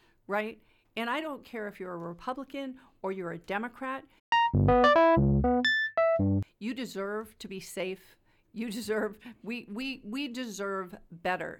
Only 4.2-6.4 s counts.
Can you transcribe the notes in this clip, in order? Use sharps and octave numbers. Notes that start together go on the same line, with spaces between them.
A#5
G1
B3
D5
E4
C#2
B3
A6
E5
G2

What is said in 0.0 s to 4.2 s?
right? And I don't care if you're a Republican or you're a Democrat,